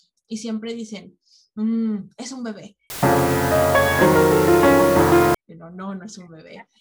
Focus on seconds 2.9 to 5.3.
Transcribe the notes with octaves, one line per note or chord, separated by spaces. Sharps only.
F1 F2 C#3
D#5
C#5
F2 D#3 F#3 C5
A#4
A4
F4
C#4
C#4
F1 F2 D#3
F4